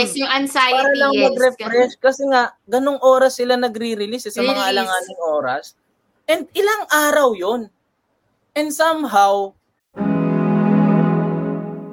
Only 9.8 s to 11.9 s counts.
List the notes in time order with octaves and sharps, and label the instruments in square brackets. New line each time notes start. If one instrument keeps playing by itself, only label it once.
[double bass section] E3 F#3 G#3 B3 C#4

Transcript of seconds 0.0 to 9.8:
Yes, yung para anxiety, lang yes. mag-refresh kasi nga ganung oras sila nagre-release eh, sa mga Release. alanganing oras. And ilang araw 'yon. And somehow